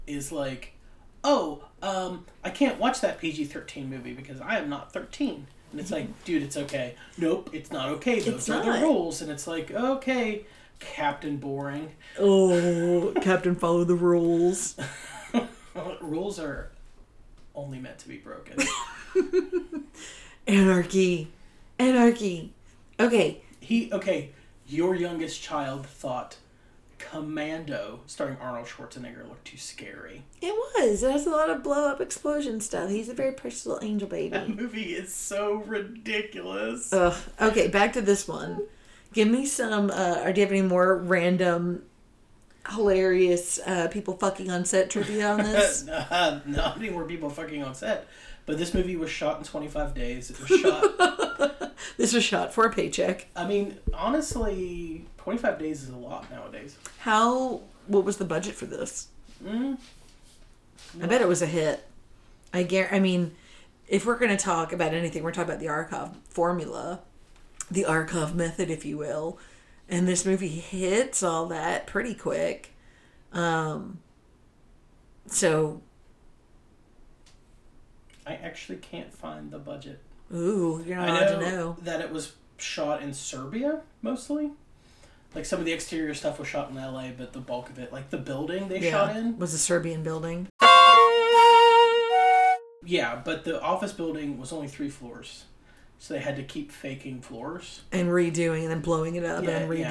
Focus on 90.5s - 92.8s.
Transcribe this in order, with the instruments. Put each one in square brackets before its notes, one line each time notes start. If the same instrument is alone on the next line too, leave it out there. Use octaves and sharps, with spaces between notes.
[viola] C5 F5 [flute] C#6
[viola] A#4
[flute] A#5
F#5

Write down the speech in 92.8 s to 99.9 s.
yeah, but the office building was only three floors, so they had to keep faking floors. And redoing and then blowing it up Yeah, and yeah.